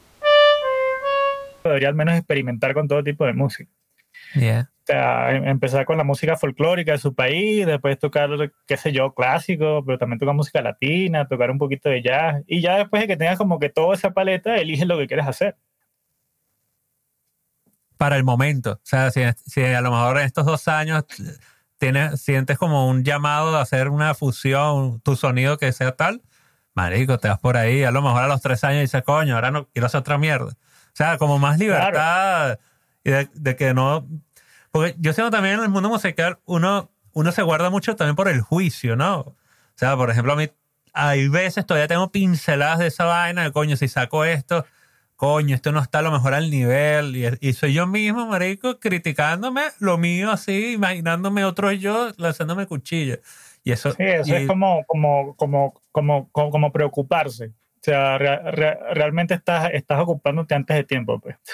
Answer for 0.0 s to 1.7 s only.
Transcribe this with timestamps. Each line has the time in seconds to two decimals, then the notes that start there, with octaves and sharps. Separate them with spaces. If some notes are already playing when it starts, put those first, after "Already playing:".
0.24 D5
0.63 C5
1.03 C#5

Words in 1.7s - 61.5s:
debería al menos experimentar con todo tipo de música. Yeah. O sea, em- empezar con la música folclórica de su país, después tocar, qué sé yo, clásico, pero también tocar música latina, tocar un poquito de jazz. Y ya después de que tengas como que toda esa paleta, eliges lo que quieres hacer. Para el momento. O sea, si, si a lo mejor en estos dos años tienes, sientes como un llamado a hacer una fusión, tu sonido que sea tal, marico, te vas por ahí. A lo mejor a los tres años dices, coño, ahora no quiero hacer otra mierda. O sea, como más libertad y de, de que no... Porque yo siento también en el mundo musical, uno, uno se guarda mucho también por el juicio, ¿no? O sea, por ejemplo, a mí hay veces todavía tengo pinceladas de esa vaina de coño, si saco esto, coño, esto no está a lo mejor al nivel. Y, y soy yo mismo, marico, criticándome lo mío así, imaginándome otro yo lanzándome cuchillo. Y eso, Sí, eso y- es como, como, como, como, como, como preocuparse. O sea, re- re- realmente estás, estás ocupándote antes de tiempo, pues.